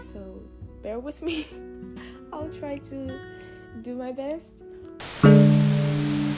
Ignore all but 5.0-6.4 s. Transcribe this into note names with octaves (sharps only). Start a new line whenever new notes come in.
D3 G#3 D4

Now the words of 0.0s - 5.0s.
So bear with me. I'll try to do my best.